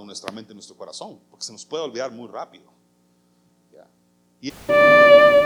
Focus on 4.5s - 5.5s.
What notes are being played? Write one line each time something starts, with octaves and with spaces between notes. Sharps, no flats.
D5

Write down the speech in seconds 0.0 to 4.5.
en nuestra mente, en nuestro corazón, porque se nos puede olvidar muy rápido. Y